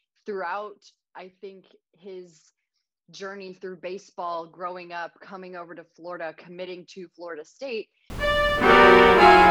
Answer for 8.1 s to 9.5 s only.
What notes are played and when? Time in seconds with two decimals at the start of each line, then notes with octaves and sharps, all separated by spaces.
8.21 D5
8.61 F#3 B3 G4 A#4 D5
9.16 F#3 E4 F4 G#4 F5 G#5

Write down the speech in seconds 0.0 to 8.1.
throughout, I think, his journey through baseball, growing up, coming over to Florida, committing to Florida State,